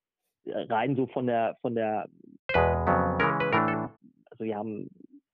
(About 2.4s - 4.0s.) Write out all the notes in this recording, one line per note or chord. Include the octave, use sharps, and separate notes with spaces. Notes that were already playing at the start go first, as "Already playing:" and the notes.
C5
E2 B2 G#3 B4
F2 C#3 F#3 B3
C#3 E3 G#3 C#4 A#4
B4
A2 E3 A3 D4 A#4
A4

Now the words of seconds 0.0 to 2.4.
okay. rein so von der, von der,